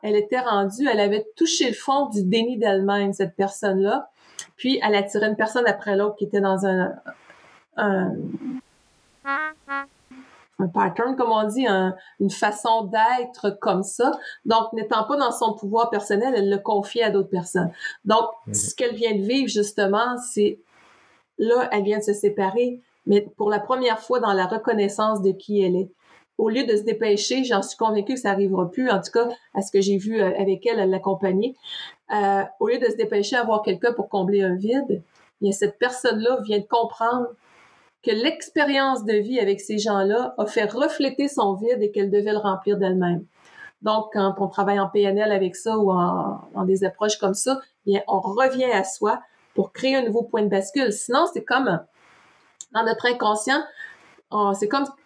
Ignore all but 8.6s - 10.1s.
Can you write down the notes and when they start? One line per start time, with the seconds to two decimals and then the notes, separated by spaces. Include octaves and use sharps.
9.27 C#4
9.37 D#4
9.70 C#4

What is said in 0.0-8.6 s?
Elle était rendue, elle avait touché le fond du déni d'elle-même, cette personne-là. Puis, elle attirait une personne après l'autre qui était dans un, un,